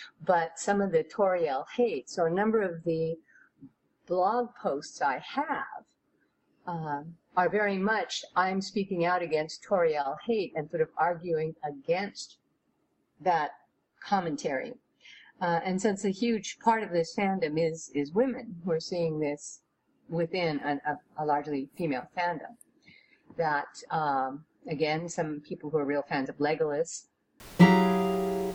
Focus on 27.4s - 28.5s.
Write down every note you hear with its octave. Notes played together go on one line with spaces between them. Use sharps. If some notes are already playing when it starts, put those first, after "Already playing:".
F#3 E4 G4 G#4 F5 A#5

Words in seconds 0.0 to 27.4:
But some of the Tauriel hate, so a number of the blog posts I have um, are very much I'm speaking out against Tauriel hate and sort of arguing against that commentary. Uh, and since a huge part of this fandom is is women, we're seeing this within an, a, a largely female fandom. That um, again, some people who are real fans of Legolas